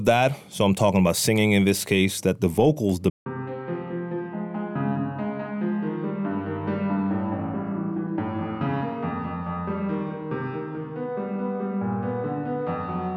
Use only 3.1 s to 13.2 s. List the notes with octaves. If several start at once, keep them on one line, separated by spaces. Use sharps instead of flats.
C3
C4
F3
F3
F3
G#3
G#3
C#3
C#3
G#3
G#3
F3
D#3
G3
G2
D#3
G3
G2
A2
A1
G3
E3
E3
A2
F2
C#3
A#3
F2
F2
F2
G3
D#3
D#3
C3
D#3
D#3
B3
G3
B3
G3
A#2
B3
D3
B3
F2
F#3